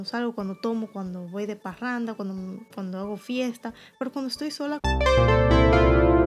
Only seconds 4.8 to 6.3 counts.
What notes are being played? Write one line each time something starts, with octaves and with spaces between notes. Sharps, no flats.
C2 A5
D5
C5
A#2
A4
C2 E4
F4
C2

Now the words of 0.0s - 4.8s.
salgo, cuando tomo, cuando voy de parranda, cuando, cuando hago fiesta, pero cuando estoy sola